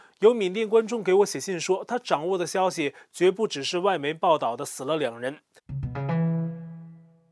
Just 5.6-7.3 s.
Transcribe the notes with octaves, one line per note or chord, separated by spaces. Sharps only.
C#3
B2
C#3
E3